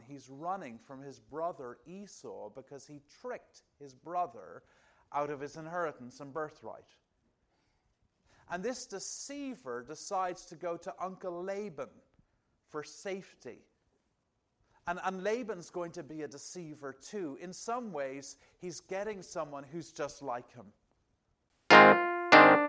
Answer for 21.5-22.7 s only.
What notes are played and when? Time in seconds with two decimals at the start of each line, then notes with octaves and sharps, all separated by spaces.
21.71 G#2 D#3 G#3 C4 F4
22.32 G#2 D#3 G#3 C4 D4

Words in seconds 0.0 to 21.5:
He's running from his brother Esau because he tricked his brother out of his inheritance and birthright. And this deceiver decides to go to Uncle Laban for safety. And, and Laban's going to be a deceiver too. In some ways, he's getting someone who's just like him.